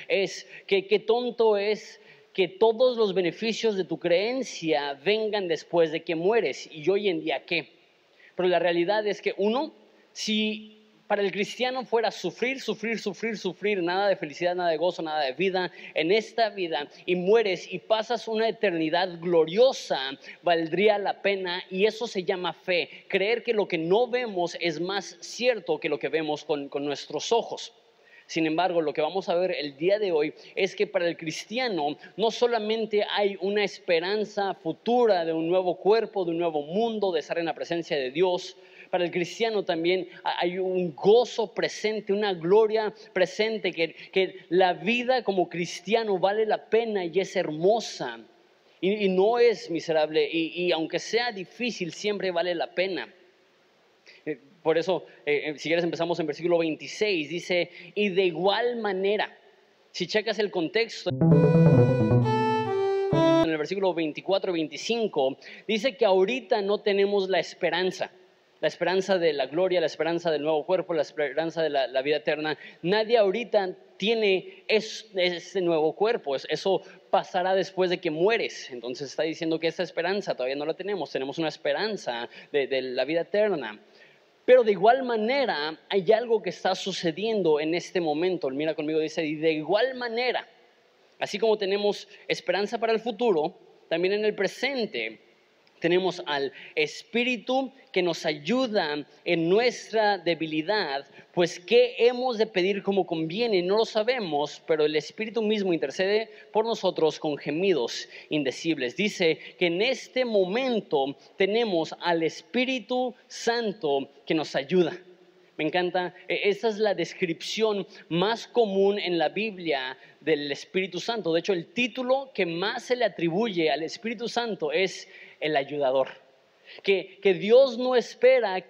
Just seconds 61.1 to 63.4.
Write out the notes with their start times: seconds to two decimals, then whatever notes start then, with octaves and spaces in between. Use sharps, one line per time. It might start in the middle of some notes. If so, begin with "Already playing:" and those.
Already playing: C3
61.21 E3
61.31 D3 B4
61.43 D3
61.54 E3
61.66 D3
61.73 C3
61.77 B2
61.89 C3
62.00 A2
62.11 B2
62.22 A4
62.67 G4
63.12 D3 E4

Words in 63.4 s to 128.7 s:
en el versículo 24 y 25, dice que ahorita no tenemos la esperanza. La esperanza de la gloria, la esperanza del nuevo cuerpo, la esperanza de la, vida eterna. Nadie ahorita tiene es- ese nuevo cuerpo. Es- Eso pasará después de que mueres. Entonces está diciendo que esa esperanza todavía no la tenemos. Tenemos una esperanza de la vida eterna. Pero de igual manera hay algo que está sucediendo en este momento. Mira conmigo, dice, y de igual manera, así como tenemos esperanza para el futuro, también en el presente tenemos al Espíritu que nos ayuda en nuestra debilidad, pues qué hemos de pedir como conviene, no lo sabemos, pero el Espíritu mismo intercede por nosotros con gemidos indecibles. Dice que en este momento tenemos al Espíritu Santo que nos ayuda. Me encanta, e- esa es la descripción más común en la Biblia del Espíritu Santo. De hecho, el título que más se le atribuye al Espíritu Santo es el ayudador. Que, que Dios no espera